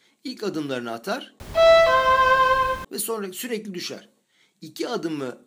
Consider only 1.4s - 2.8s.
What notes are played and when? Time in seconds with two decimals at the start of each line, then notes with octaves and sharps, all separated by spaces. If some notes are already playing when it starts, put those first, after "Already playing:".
1.56 E5
1.90 C5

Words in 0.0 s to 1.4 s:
İlk adımlarını atar